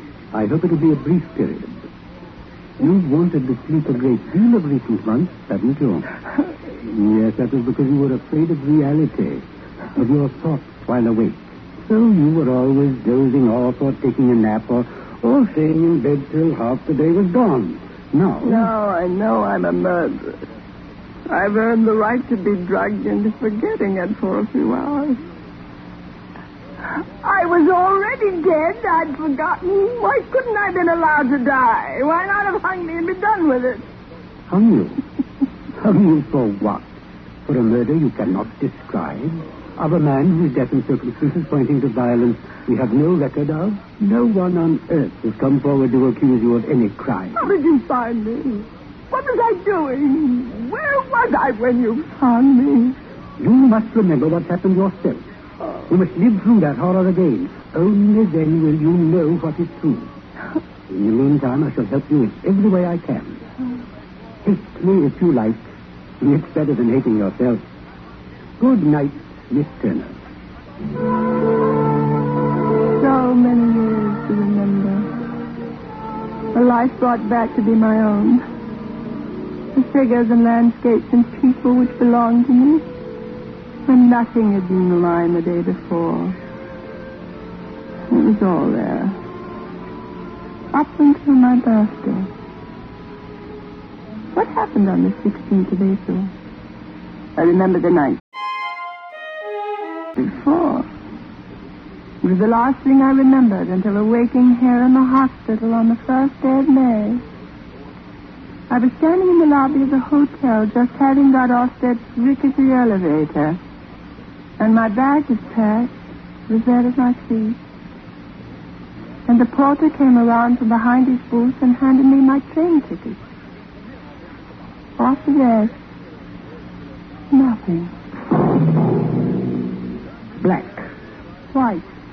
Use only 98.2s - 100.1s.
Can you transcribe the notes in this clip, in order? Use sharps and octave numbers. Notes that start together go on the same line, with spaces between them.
G#5 C6
F5
D#5
G#4
E4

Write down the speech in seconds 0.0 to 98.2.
I hope it'll be a brief period. You've wanted to sleep a great deal of recent months, haven't you? Yes, that was because you were afraid of reality, of your thoughts while awake. So you were always dozing off or taking a nap or, or staying in bed till half the day was gone. Now, Now I know I'm a murderess. I've earned the right to be drugged into forgetting it for a few hours. I was already dead. I'd forgotten. Why couldn't I have been allowed to die? Why not have hung me and be done with it? hung you. hung you for what? For a murder you cannot describe? Of a man whose death and circumstances pointing to violence we have no record of? No one on earth has come forward to accuse you of any crime. How did you find me? What was I doing? Where was I when you found me? You must remember what happened yourself. You must live through that horror again. Only then will you know what is true. In the meantime, I shall help you in every way I can. Hate me if you like. It's better than hating yourself. Good night, Miss Turner. So many years to remember. A life brought back to be my own. Figures and landscapes and people which belonged to me when nothing had been mine the day before. It was all there. Up until my birthday. What happened on the 16th of April? I remember the night